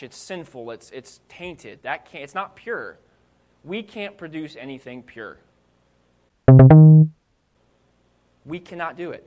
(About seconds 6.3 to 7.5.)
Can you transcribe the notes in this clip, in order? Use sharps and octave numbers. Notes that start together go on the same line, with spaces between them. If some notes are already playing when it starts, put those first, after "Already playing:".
C3
C3
D#3